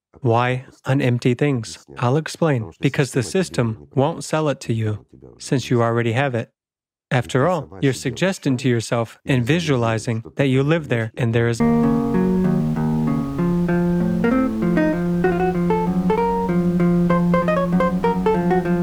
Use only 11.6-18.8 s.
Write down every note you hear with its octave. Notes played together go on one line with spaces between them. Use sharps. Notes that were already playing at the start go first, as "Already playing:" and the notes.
Already playing: D#2 A#3
C#3
F#3
D#2
D#2
C#3
F3
F3
A2
A#3
A2 C4
F3
D#4
F3
F3 F#4
F4
F#4
F3
A4
F#2
A4
F#2 A#4
F3
F3
F3 C5
C5
F3
D#5
C#5
F#2
C5
F#2 A#4
A4
F3
F#4
F3